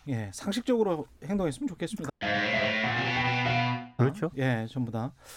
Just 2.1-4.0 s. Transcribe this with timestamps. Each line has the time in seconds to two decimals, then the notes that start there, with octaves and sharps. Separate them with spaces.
2.22 G#2 F5
2.34 G#2
2.43 A2
2.53 G#2 E5
2.63 A2
2.84 A#2 F#5
2.96 C3
3.04 B2
3.15 G5
3.25 B2
3.45 B2 F5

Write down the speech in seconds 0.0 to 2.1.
예, 상식적으로 행동했으면 좋겠습니다.